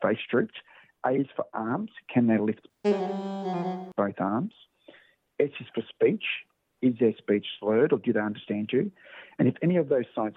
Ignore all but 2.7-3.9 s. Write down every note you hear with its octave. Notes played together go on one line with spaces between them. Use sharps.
G#3
G3
F#3
G3
F#3
F3
F#3